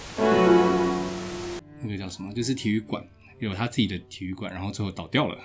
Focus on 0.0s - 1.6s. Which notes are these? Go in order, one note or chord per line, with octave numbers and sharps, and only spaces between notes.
A3 C#4 F#4 B4
F#3
F3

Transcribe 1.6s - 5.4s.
那个叫什么，就是体育馆，有他自己的体育馆，然后最后倒掉了。